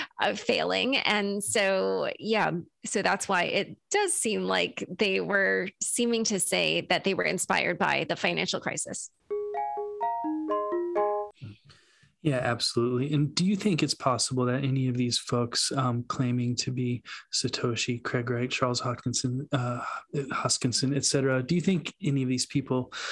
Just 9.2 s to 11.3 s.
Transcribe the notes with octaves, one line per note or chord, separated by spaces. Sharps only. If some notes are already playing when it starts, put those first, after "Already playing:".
G#4
F5 G#5
G#4
F5 A#5
D#4
G#4 D#5 C6
F4
G#4 D#5 G#5 C6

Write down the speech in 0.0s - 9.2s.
uh, failing. And so, yeah, so that's why it does seem like they were seeming to say that they were inspired by the financial crisis.